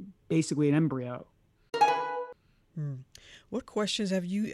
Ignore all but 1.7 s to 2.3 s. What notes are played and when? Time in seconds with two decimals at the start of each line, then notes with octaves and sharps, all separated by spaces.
1.74 A#4
1.81 G#5
1.88 B4